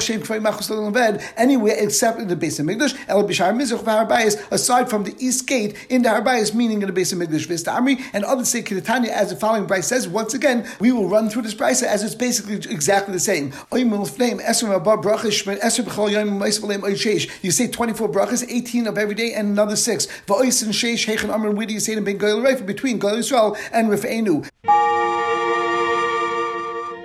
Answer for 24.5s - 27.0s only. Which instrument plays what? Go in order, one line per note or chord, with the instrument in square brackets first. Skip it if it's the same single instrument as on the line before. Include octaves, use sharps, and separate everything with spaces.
[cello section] F4 A#4 [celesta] G#5 [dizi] D6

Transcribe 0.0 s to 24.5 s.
Shem Kvei Machzol Ved anywhere except in the base of Mikdash El B'Shar Mizrach V'Harbayis aside from the east gate in the Harbayis meaning in the base of Mikdash V'Stamri and others say Kidatanya as the following brisa says once again we will run through this brisa as it's basically exactly the same. You say 24 brachas 18 of every day and another 6 what do you say in Ben Shaifa between Gal Yisrael and Rifeinu.